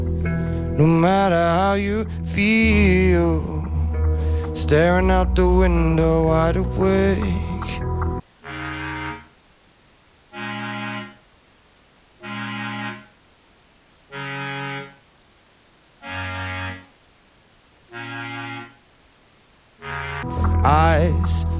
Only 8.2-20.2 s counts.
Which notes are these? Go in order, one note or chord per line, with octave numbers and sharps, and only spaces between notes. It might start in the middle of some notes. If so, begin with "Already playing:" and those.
D#2 C#3 A#3 D#4
A#2 G#3 C#4
A#2 G#3 C#4
C#3 F#3 C#4
F#2 F#3 A#3 C#4
A#2 A#3 C#4
D#2 C#3 A#3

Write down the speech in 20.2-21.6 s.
eyes